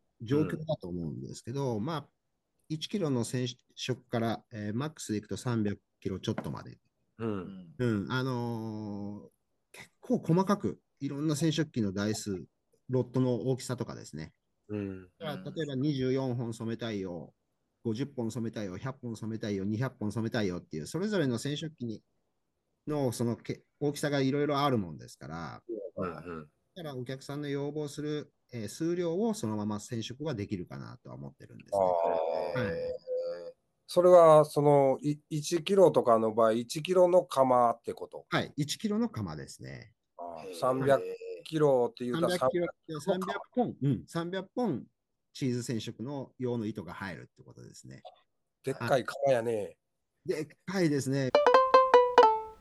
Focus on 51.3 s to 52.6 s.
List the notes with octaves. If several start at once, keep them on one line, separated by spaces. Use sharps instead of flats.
D5
B4
C5
C5
B4
B4
A4